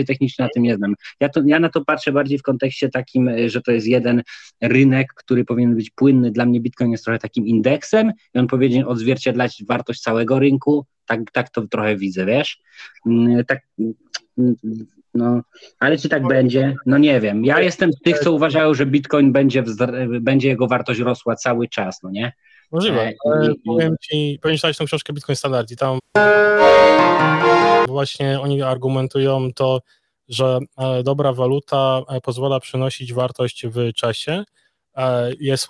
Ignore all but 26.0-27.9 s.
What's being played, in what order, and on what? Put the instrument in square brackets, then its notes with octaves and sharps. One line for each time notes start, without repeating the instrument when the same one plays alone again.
[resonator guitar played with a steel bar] G#3
[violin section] D#4 A#4 C#5 F5
[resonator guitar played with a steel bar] F3
D#3
[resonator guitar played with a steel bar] F3 [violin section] F4 A#4 F5 G#5
[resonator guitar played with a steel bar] G#3